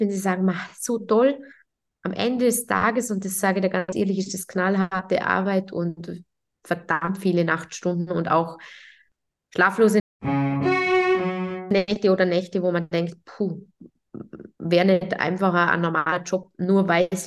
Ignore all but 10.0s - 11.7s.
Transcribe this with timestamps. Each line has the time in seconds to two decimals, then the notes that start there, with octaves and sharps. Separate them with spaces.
10.24 C#3
10.62 F#4
11.20 F#3